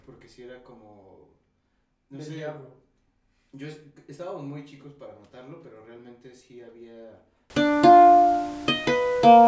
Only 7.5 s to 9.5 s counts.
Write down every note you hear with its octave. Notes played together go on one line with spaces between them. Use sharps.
D4
F4
D#5
B4
A#3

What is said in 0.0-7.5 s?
porque si era como, no sé, diablo. Yo es- estábamos muy chicos para notarlo, pero realmente sí había